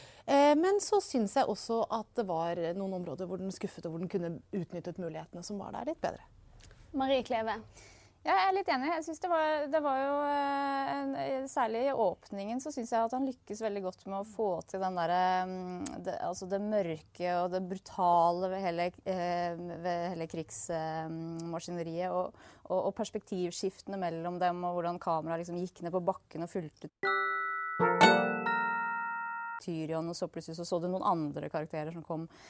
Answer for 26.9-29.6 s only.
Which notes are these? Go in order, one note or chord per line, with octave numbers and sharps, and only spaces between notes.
G4 E6 F#6 B6
F3 A4 A#4
F3 G3 A#3 A4 F#5 E7
A#5 F6 A#6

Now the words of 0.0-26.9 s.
Eh, men så syns jeg også at det var noen områder hvor den skuffet, og hvor den kunne utnyttet mulighetene som var der, litt bedre. Marie Kleve. Ja, jeg er litt enig. Jeg synes det var, det var jo eh, en, Særlig i åpningen så syns jeg at han lykkes veldig godt med å få til den derre mm, det, altså det mørke og det brutale ved hele, eh, ved hele krigsmaskineriet. Og, og, og, perspektivskiftene mellom dem, og hvordan kameraet liksom gikk ned på bakken og fulgte